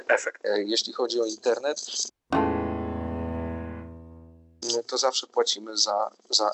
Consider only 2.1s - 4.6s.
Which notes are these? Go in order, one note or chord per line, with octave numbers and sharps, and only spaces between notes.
E2 A2 E3 F3 G#3 A3 C#4 A5